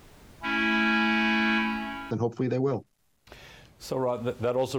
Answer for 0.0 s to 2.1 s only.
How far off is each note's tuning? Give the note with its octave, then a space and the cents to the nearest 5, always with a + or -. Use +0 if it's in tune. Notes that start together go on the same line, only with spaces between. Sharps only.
A3 +0 C#4 +0 E4 +0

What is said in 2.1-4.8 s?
and hopefully they will. So, Rod, that also